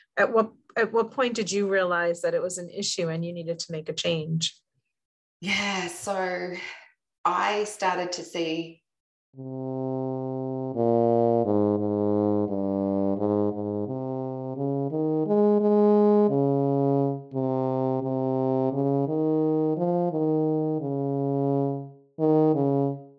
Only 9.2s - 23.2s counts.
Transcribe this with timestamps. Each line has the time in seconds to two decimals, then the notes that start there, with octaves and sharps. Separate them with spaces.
9.36 C3
10.75 A#2
11.45 G#2
11.79 G#2
12.48 G2
13.17 G#2
13.52 G#2
13.87 C3
14.56 C#3
14.91 D#3
15.26 G#3
15.61 G#3
16.30 C#3
17.34 C3
18.03 C3
18.73 C#3
19.08 D#3
19.77 F3
20.11 D#3
20.80 C#3
22.20 D#3
22.55 C#3